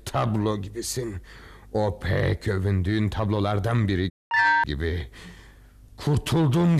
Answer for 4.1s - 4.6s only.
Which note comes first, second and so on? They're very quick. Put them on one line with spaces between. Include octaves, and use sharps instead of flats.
A#5 A6 B6 G6